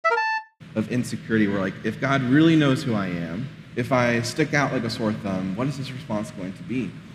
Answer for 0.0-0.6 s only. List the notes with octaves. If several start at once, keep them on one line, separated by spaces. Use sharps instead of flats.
E5
A#4
A5